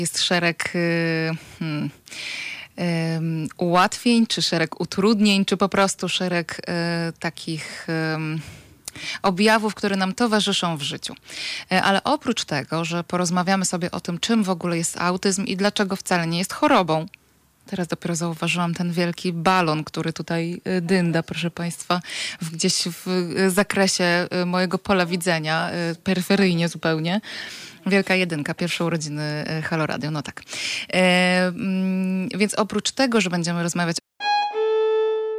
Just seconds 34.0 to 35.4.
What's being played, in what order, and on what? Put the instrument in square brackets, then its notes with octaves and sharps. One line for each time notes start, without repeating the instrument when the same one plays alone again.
[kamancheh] G#5
A4